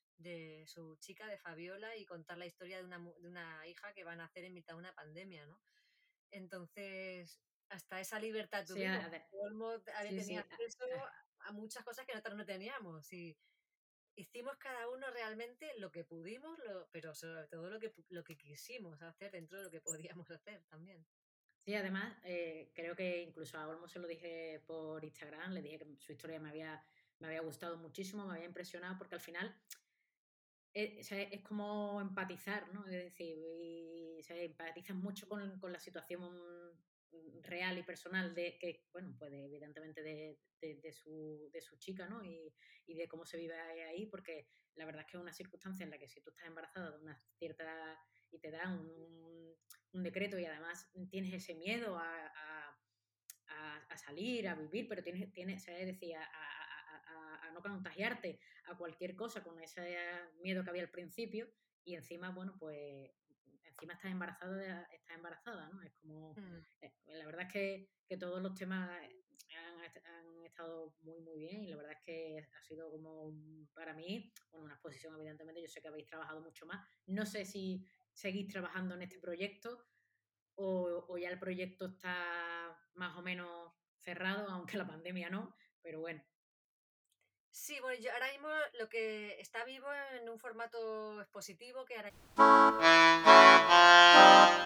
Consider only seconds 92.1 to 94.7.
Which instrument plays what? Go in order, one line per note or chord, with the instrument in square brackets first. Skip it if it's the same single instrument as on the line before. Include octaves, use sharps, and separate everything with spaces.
[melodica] A3 C#4 E4
[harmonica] E3 E4
[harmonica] E3 E4 [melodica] A3 C#4 F#4
[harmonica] F3 F4
[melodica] G3 C4 D#4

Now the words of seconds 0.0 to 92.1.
de su chica, de Fabiola, y contar la historia de una, de una hija que van a hacer en mitad de una pandemia, ¿no? Entonces, hasta esa libertad tuvimos. Sí, tenía acceso a muchas cosas que nosotros no teníamos. Y hicimos cada uno realmente lo que pudimos, lo, pero sobre todo lo que, lo que quisimos hacer dentro de lo que podíamos hacer también. Sí, además, eh, creo que incluso a Olmo se lo dije por Instagram, le dije que su historia me había, me había gustado muchísimo, me había impresionado, porque al final es, es, como empatizar, ¿no? Es decir, y, empatizas mucho con, con, la situación real y personal de que, bueno, pues evidentemente de, de, su, de su chica, ¿no? Y, y, de cómo se vive ahí, porque la verdad es que es una circunstancia en la que si tú estás embarazada de una cierta y te dan un, decreto y además tienes ese miedo a, a, a, salir, a vivir, pero tienes, tienes es decir, a, a, no contagiarte a cualquier cosa con ese miedo que había al principio y encima, bueno, pues encima estás embarazada, estás embarazada, ¿no? Es como, mm. eh, la verdad es que, que, todos los temas han, han, estado muy, muy bien y la verdad es que ha sido como, para mí, bueno, una exposición evidentemente, yo sé que habéis trabajado mucho más, no sé si seguís trabajando en este proyecto o, o ya el proyecto está más o menos cerrado, aunque la pandemia no, pero bueno, Sí, bueno, yo ahora mismo lo que está vivo en un formato expositivo, que ahora